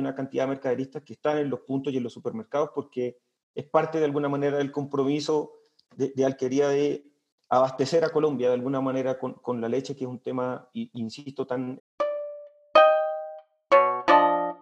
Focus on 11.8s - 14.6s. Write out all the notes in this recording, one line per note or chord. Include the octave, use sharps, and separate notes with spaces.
D5
D#5 G5
B2 C#5
F3 D4 D5 D#5